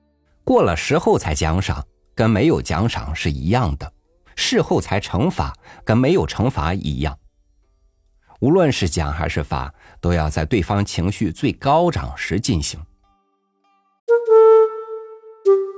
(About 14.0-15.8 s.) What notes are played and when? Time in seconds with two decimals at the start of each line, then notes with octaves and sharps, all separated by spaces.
14.09 A#4
14.28 A4
15.46 G4